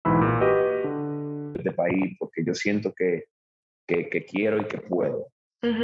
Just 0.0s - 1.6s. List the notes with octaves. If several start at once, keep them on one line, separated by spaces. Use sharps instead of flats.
B1 G#2 E3 B5 E6
A#2
F#4 G4 B4 D#5
D3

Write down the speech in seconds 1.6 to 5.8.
este país porque yo siento que, que, quiero y que puedo.